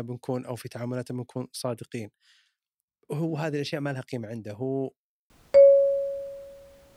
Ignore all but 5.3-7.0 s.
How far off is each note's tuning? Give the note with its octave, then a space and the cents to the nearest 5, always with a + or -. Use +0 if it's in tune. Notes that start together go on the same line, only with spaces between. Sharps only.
C#5 +0